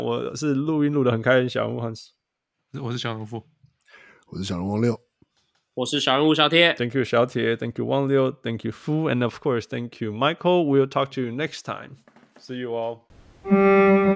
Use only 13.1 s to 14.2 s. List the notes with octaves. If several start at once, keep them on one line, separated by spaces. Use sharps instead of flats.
G3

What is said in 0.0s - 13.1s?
我是录音录的很开心，小人物我是小人物，我是小人物王六，我是小人物小铁。Thank you 小铁，Thank you 王六，Thank you Fu，and of course Thank you Michael. We'll talk to you next time. See you all.